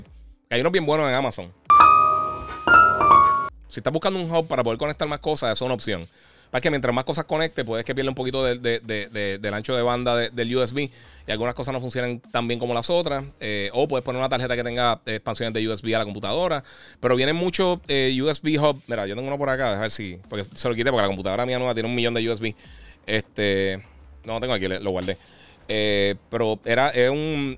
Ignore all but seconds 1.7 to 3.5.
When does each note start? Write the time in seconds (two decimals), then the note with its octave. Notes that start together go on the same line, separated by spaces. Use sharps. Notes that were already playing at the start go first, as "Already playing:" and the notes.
Already playing: D6
1.80 D#6
2.67 F6
2.74 E6
3.01 D6
3.11 C#6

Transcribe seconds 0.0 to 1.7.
hay unos bien buenos en Amazon.